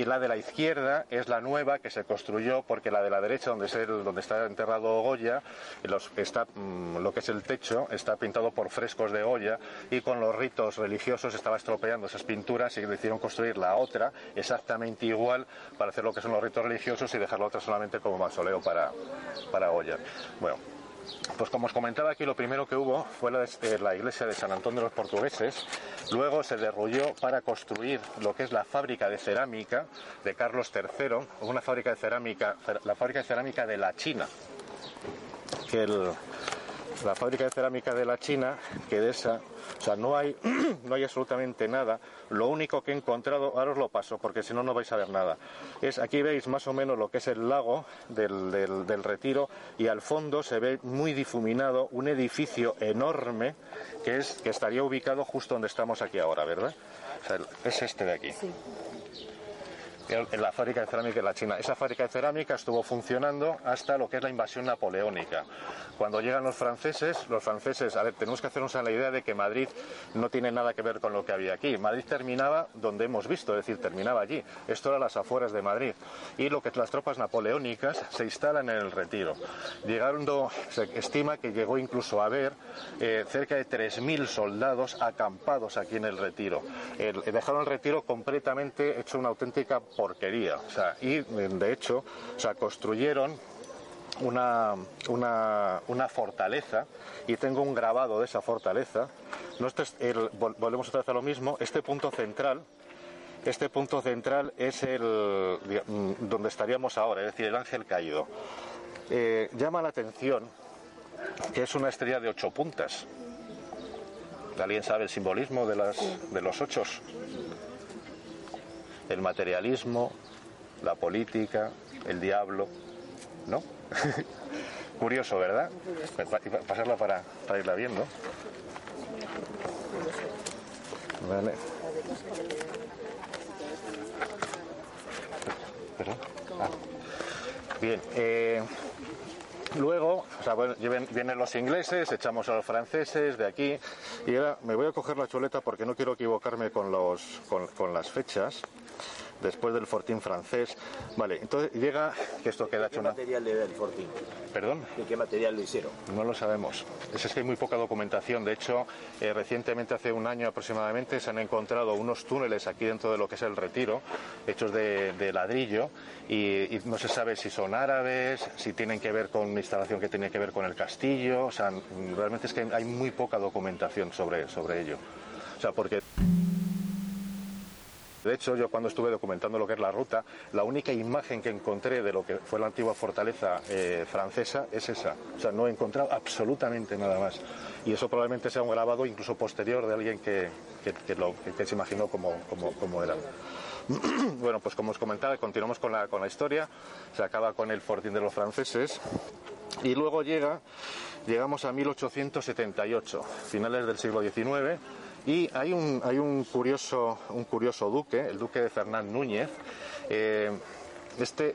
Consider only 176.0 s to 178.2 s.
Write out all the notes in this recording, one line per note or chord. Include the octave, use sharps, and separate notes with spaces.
F3 G3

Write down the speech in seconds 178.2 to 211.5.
de hecho yo cuando estuve documentando lo que es la ruta, la única imagen que encontré de lo que fue la antigua fortaleza eh, francesa es esa. O sea, no he encontrado absolutamente nada más. Y eso probablemente sea un grabado incluso posterior de alguien que, que- se imaginó cómo, cómo- cómo era. bueno, pues como os comentaba, continuamos con la, con la historia. Se acaba con el fortín de los franceses. Y luego llega, llegamos a 1878, finales del siglo XIX, y hay un, hay un, curioso, un curioso duque, el duque de Fernán Núñez. eh, este,